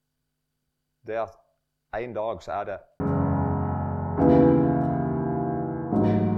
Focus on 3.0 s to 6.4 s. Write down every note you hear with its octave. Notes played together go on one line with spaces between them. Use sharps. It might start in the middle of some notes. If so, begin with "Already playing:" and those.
Already playing: F#1 E2 C#3 G#3
D#2 C#3 E3 B3 E4
A1 G#2 F#3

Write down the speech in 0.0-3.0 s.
Det er at en dag så er det